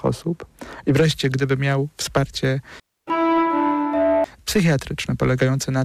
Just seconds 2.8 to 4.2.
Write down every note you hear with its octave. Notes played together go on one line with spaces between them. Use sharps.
E4 B5
D4
D4 E5